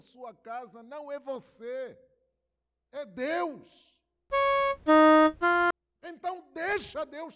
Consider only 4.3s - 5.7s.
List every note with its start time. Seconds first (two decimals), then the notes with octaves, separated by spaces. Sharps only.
4.32 C#5
4.88 D#4
5.42 F4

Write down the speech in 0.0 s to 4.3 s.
sua casa não é você é Deus.